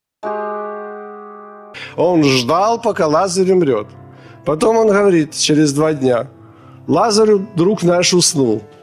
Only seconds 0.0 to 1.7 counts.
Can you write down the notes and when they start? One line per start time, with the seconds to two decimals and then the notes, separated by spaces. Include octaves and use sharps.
0.23 G#3 F#4 G4